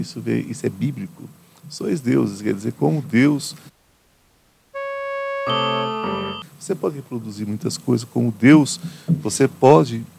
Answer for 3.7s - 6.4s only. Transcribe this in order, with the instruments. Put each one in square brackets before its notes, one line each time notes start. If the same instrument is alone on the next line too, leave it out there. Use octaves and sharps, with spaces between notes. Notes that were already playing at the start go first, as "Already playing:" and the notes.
[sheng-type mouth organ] C#5
[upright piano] C3 [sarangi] A3 [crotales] D6 D#6 G7
[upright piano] F#1 G3 [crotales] D6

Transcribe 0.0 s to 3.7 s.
Isso, vê, isso é bíblico. Sois deuses, quer dizer, como Deus,